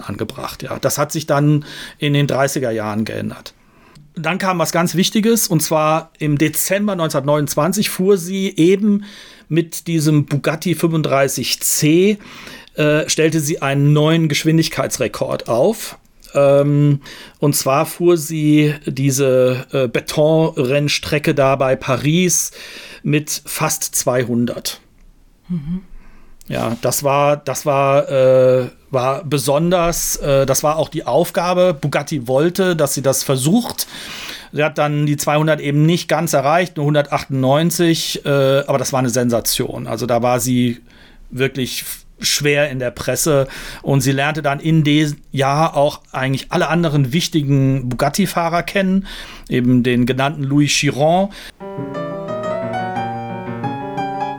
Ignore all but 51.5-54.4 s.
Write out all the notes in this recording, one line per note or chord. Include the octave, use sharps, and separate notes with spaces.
G3
C#3
E3 D5
G3
A#2 D#5
F#3 D#5
E5
A#2
F#5
F#3
A#2 G5
A#2
F#3
A#2
C#3 G#5
G3
C#3 G5
G3
G#5